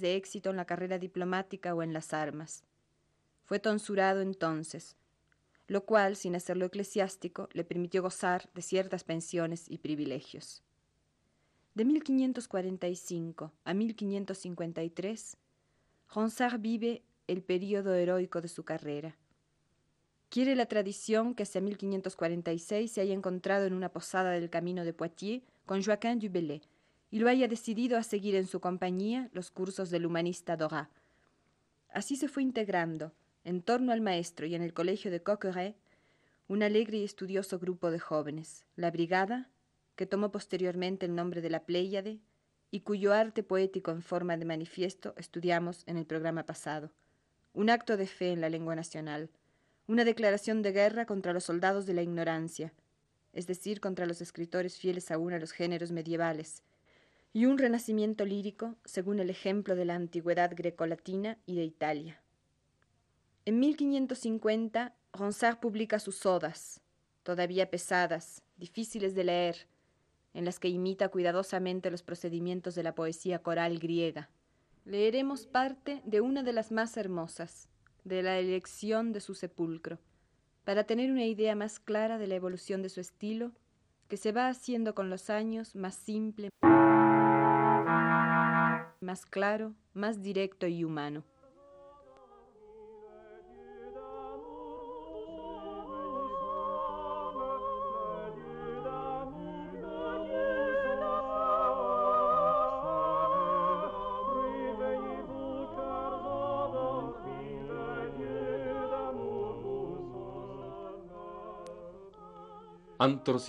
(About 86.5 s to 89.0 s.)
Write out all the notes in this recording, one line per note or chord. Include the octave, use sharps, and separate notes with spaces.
A2 C#3 A3
E3 A#3